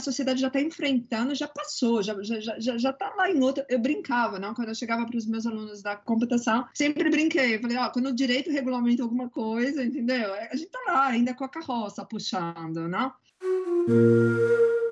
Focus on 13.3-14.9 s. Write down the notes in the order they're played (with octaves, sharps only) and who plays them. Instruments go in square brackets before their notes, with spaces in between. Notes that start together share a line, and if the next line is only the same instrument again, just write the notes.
[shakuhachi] F#4
F4
[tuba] A#2 [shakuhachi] A#4